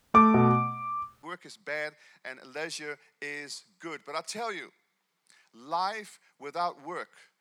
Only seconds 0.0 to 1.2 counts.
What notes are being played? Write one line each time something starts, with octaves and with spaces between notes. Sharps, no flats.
A3 D6
B2